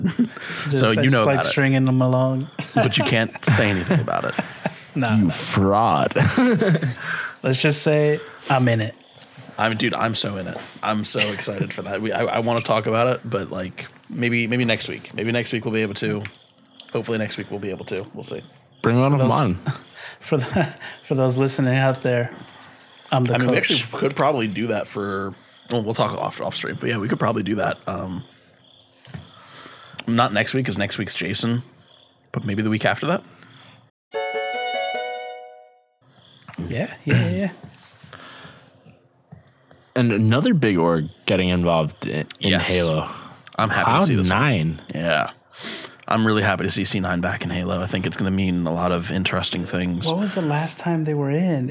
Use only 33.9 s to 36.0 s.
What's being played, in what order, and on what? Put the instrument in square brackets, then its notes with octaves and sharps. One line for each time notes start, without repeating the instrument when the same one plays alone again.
[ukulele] A4 C#5 [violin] F#5
[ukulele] A4 C#5
B4 D#5
C#5 E5
B4 D#5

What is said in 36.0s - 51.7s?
Yeah, yeah, yeah. And another big org getting involved in, in Yes. Halo. I'm happy to see this. one. Nine. Yeah, I'm really happy to see C9 back in Halo. I think it's going to mean a lot of interesting things. What was the last time they were in?